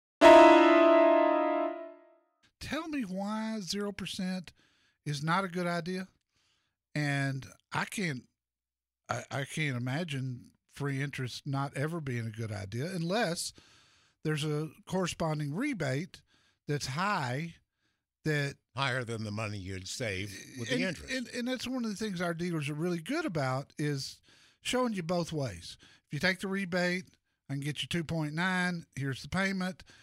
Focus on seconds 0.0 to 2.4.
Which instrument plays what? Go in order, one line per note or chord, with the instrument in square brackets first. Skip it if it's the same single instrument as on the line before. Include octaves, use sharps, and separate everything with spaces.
[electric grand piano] D4 E4 F4 D#5 E5 A#5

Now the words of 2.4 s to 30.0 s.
"Tell me why zero percent is not a good idea." And I can't, I, I can't imagine free interest not ever being a good idea unless there's a corresponding rebate that's high that Higher than the money you'd save with and, the interest. And, and that's one of the things our dealers are really good about is showing you both ways. If you take the rebate, I can get you 2.9. Here's the payment.